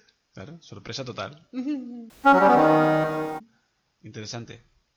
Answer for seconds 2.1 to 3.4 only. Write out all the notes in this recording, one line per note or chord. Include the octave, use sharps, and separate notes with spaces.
C#4
F#3
G3
B3
D#3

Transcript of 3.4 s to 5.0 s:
Interesante.